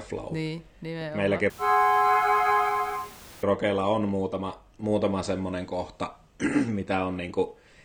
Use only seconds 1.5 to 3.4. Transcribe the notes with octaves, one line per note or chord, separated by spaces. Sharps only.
G#4 F#5 C6 E6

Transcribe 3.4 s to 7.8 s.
rokeilla on muutama, muutama semmoinen kohta, mitä on niinku